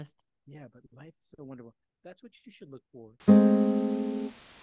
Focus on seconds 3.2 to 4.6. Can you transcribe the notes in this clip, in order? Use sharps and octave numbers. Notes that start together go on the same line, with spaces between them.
G#3 A3 C4